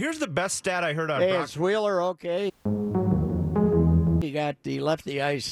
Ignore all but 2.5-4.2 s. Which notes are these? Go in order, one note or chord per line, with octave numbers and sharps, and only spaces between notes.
G#2
F#3
D#2
F2
G#3
E2
E2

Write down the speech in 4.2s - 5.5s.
He got he left the ice.